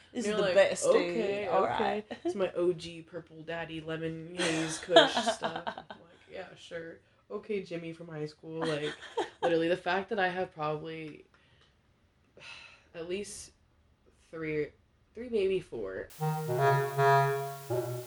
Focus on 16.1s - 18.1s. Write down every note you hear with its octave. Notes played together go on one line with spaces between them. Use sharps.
D#3
B2
C#3
C#3
A#2
B2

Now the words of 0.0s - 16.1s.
this is the like, best okay, day. All okay. right. It's my OG purple daddy lemon haze kush stuff. I'm like, yeah, sure. Okay, Jimmy from high school. Like, literally, the fact that I have probably at least three, three maybe four.